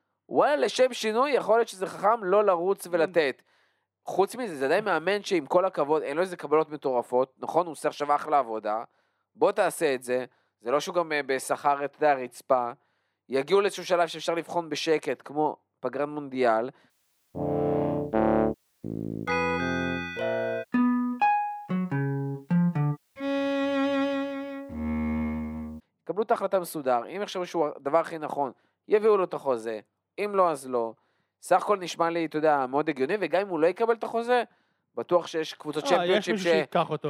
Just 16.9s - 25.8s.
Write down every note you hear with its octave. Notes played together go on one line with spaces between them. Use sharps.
F2 A2 D3
D2 A2
A1
F2 B4 G#5 D#6 F#6 B6 C7 D#7
C3 G6
A#2 A#4 C5 E5
B3
G#5
F#3
C#3
F3
D3
C#4
D#2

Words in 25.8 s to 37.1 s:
יקבלו את ההחלטה מסודר. אם יחשבו שהוא הדבר הכי נכון, יביאו לו את החוזה. אם לא, אז לא. סך הכל נשמע לי, אתה יודע, מאוד הגיוני, וגם אם הוא לא יקבל את החוזה, בטוח שיש קבוצות אה, אותו.